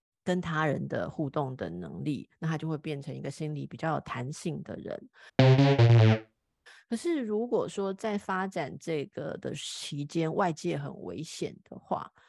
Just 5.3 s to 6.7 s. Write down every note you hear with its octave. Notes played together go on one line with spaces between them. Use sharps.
C3
C#3
A#2
A#2
A2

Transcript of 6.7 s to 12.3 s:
可是，如果说在发展这个的期间，外界很危险的话，